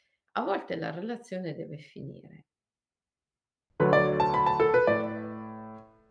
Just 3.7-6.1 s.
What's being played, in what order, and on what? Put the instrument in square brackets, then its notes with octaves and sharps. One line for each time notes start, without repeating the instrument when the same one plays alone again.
[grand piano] D2 D3 F#3 B4
D5
A5
B5
A5
A4
B4
A2 D5